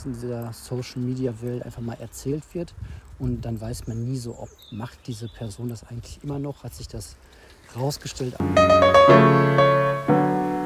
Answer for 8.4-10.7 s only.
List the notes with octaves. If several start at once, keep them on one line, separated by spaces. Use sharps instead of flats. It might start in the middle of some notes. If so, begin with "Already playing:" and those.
Already playing: F#2 D3 F3 G#3
D#5
D#5
C#5
C#5
C#3 F3 A3
C#5
D3 F#3 B3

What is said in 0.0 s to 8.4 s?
in dieser Social Media Welt einfach mal erzählt wird und dann weiß man nie so, ob macht diese Person das eigentlich immer noch, hat sich das rausgestellt